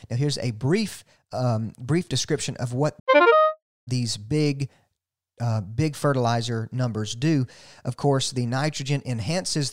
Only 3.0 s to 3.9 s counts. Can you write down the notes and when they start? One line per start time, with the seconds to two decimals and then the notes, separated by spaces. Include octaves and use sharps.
3.09 C5
3.14 D4
3.20 F4
3.26 A#4
3.32 D#5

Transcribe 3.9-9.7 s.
these big uh, big fertilizer numbers do. Of course, the nitrogen enhances